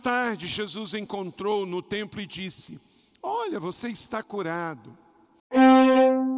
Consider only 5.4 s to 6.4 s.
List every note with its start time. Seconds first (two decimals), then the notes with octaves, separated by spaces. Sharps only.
5.55 C4